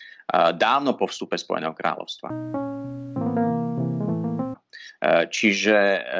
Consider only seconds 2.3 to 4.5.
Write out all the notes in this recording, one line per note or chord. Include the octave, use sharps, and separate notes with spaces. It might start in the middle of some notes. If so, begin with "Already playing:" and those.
Already playing: B2 D#4
A#2 C#4
B2
A2 E3 A#3 C4
B3
A#3
C3 E3
C3 E3
G#3
A2 E3 A3
A#3
A#2 C4